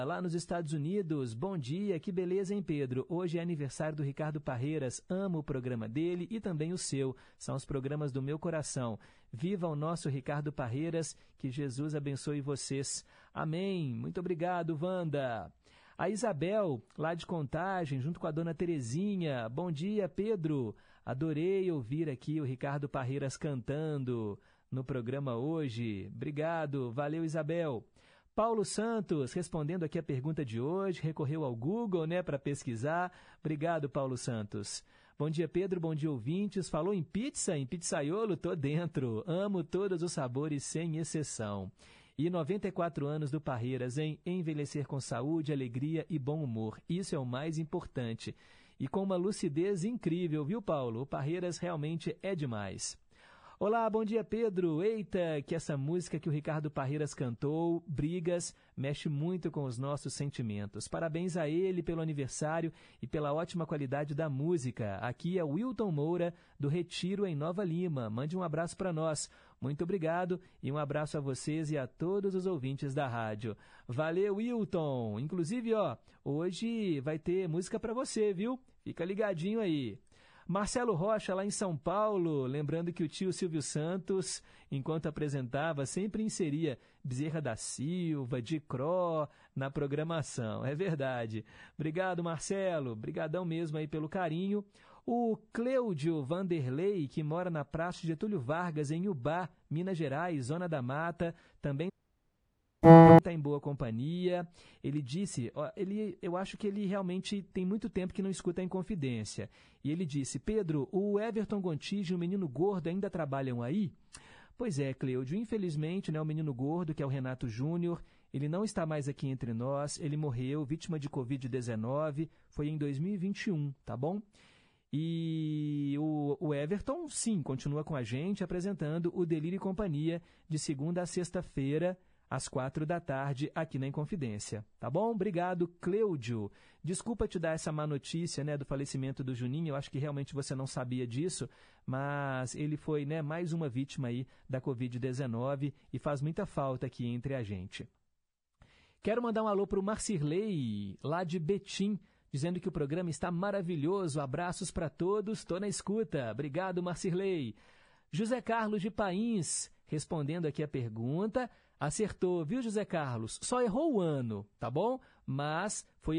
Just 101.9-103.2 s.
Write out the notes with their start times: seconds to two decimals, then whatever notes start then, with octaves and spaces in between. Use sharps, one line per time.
102.85 E3